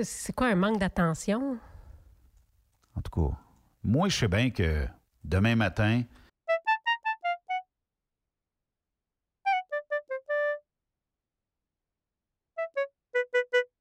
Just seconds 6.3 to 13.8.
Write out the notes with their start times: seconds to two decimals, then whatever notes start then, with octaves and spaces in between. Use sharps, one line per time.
6.49 E5
6.68 A5
6.87 A#5
7.06 A5
7.24 F5
7.50 F#5
9.46 G5
9.53 F#5
9.72 D5
9.91 D5
10.10 C5
10.29 D5
12.58 E5
12.77 C#5
13.15 B4
13.34 B4
13.53 B4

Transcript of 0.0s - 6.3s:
c'est quoi un manque d'attention? En tout cas, moi, je sais bien que demain matin,